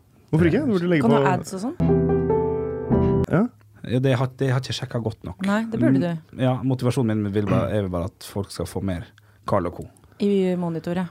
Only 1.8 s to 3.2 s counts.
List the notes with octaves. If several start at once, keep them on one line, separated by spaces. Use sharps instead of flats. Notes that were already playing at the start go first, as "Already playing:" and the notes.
Already playing: E2 C3 E3
G4
G4
A4
F1 E2 E3 G3